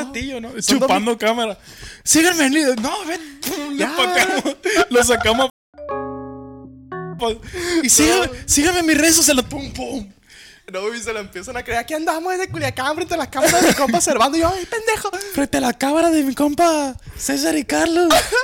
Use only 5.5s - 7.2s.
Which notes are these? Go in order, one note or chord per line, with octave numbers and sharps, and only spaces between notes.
D2 D5
B2 C4 G#4 C#5
E3 F#4 A6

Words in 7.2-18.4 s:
Lo sacamos. pa- Y síganme, síganme en mis redes sociales. Pum, pum. No, y se lo empiezan a creer. Aquí andamos desde Culiacán frente a las cámaras de mi compa observando. Y yo, ¡ay, pendejo! Frente a la cámara de mi compa César y Carlos.